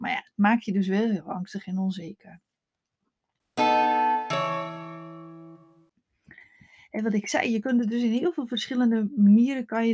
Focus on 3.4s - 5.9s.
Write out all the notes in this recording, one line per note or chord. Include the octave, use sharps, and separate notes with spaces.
B3 D#4 A4
E3 C#5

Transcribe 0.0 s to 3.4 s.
Maar ja, het maakt je dus wel heel angstig en onzeker.